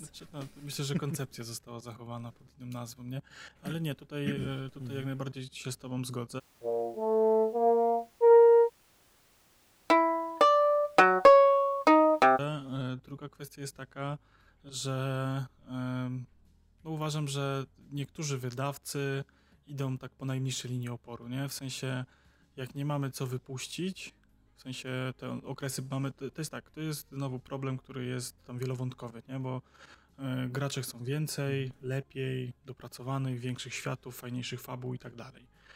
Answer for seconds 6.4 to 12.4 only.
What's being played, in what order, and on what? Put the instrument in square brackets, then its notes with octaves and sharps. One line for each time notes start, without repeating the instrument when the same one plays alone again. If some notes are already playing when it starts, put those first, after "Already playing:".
[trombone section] A#2
A3
A#3
A#4
[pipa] E4
D5
F#3
C#5
D#4
C3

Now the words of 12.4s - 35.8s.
E, druga kwestia jest taka, że no uważam, że niektórzy wydawcy idą tak po najniższej linii oporu, nie? W sensie, jak nie mamy co wypuścić, w sensie te okresy mamy, to jest tak, to jest znowu problem, który jest tam wielowątkowy, nie? Bo gracze chcą więcej, lepiej, dopracowanych, większych światów, fajniejszych fabuł i tak dalej.